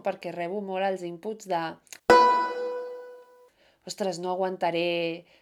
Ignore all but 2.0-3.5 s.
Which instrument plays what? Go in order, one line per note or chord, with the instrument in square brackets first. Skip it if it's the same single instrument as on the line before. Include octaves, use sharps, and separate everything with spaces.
[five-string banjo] B4